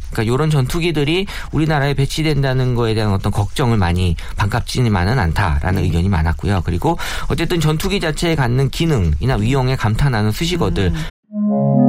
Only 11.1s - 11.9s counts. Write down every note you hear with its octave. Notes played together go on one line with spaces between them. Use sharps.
G#3
C#3
B3